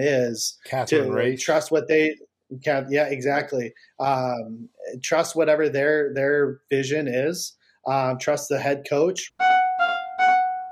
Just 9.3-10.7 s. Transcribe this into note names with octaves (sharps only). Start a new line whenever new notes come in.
F#5
F5
F#5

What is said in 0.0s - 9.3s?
is Catherine to Race. trust what they can. Yeah, exactly. Um, trust whatever their their vision is. Um, trust the head coach